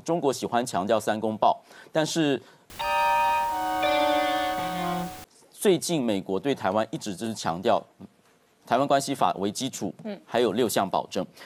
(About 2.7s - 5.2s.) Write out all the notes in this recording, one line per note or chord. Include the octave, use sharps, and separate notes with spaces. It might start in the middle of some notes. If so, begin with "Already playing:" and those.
D5 G5 A#5 D#6
D#4 C#5 F#5
D5 A5
F3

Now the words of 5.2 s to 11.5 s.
最近美国对台湾一直就是强调。台湾关系法为基础，嗯，还有六项保证，